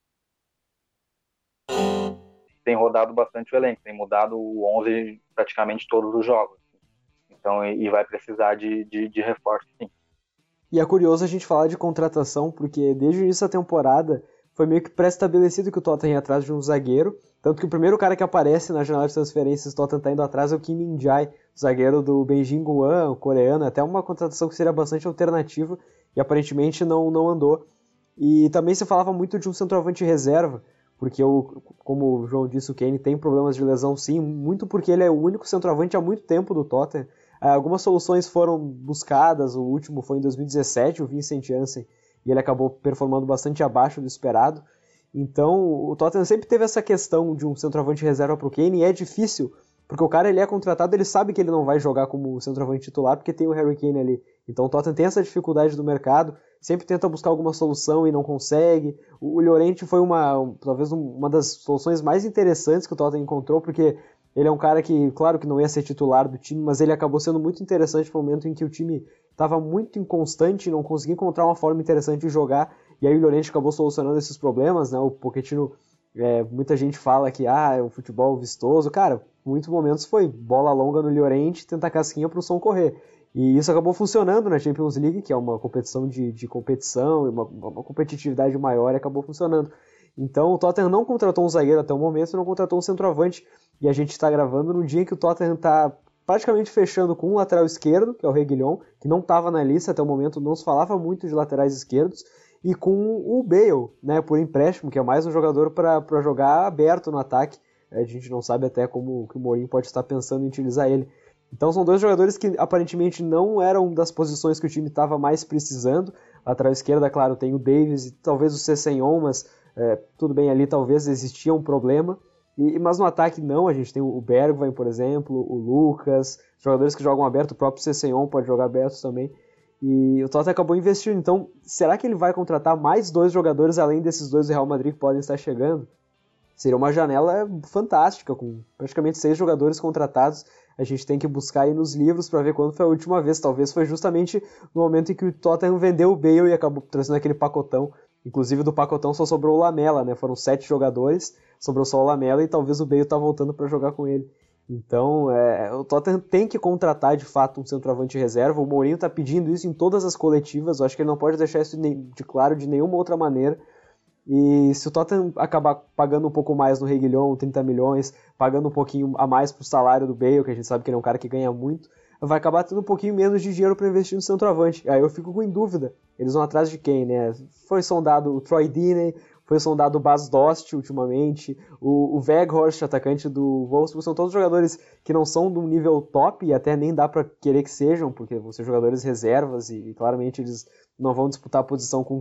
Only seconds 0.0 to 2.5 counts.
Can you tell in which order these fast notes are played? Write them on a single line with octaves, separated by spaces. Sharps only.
C3 B3 F2 G3